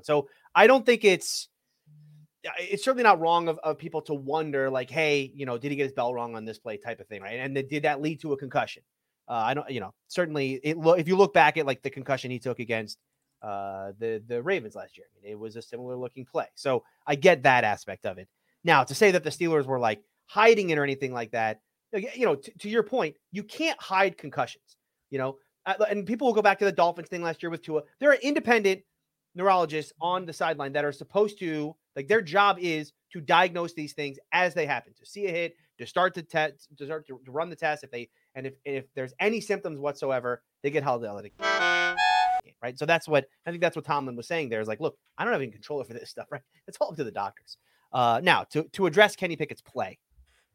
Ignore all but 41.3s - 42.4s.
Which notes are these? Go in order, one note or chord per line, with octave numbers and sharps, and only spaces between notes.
G3 A3 E4
F3 F#5
F#5 G#5 A5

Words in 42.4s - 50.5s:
game, right? So that's what I think. That's what Tomlin was saying. There is like, look, I don't have any control over this stuff, right? It's all up to the doctors. Uh, now to to address Kenny Pickett's play.